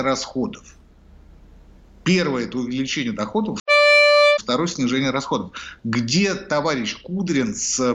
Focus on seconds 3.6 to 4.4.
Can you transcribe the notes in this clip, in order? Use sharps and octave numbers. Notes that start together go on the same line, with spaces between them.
D5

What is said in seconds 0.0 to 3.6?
расходов. Первое– это увеличение доходов,